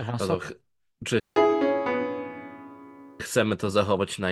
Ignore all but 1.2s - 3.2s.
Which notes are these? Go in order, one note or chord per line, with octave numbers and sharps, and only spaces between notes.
E4 G#4
C#4
B3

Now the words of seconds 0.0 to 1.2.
Evansowie. ch czy